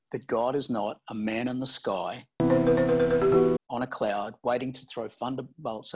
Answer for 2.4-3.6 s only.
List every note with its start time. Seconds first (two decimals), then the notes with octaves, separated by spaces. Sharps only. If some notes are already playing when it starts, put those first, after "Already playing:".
Already playing: C3 E3 B3 E4
2.50 C5
2.67 B4
2.77 C5
2.89 B4
3.00 B4
3.10 B4
3.22 G4
3.32 E3 B3 F#4 G4